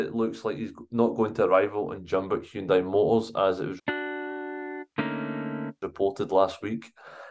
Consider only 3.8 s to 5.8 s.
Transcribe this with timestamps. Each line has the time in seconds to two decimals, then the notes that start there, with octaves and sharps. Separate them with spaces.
3.88 D4 F#4
4.98 D3 A3 A#3 C#4 D#4